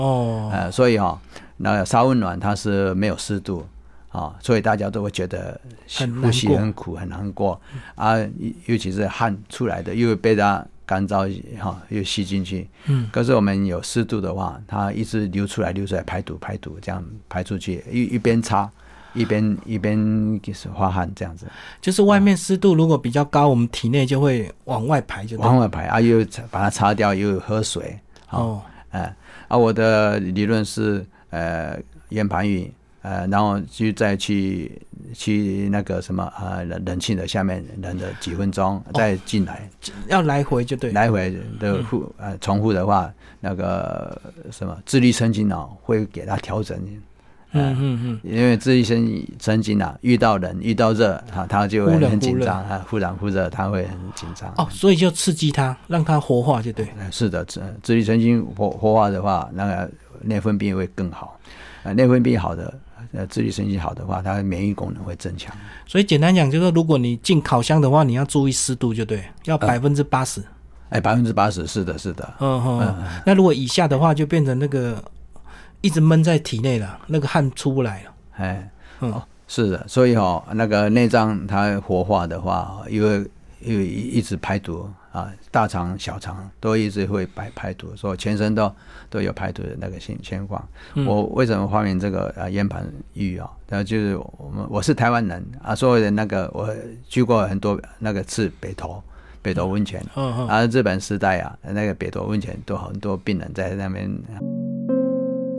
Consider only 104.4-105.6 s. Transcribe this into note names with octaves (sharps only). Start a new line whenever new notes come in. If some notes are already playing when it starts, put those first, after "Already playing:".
Already playing: C#3 F#3 A#3 C#4 C#5
C4 C5